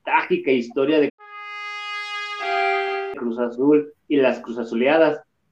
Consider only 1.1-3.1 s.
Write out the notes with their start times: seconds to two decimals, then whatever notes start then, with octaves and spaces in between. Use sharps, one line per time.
1.21 G#4
2.41 G4 F5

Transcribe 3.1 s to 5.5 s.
Cruz Azul y las Cruz Azuleadas.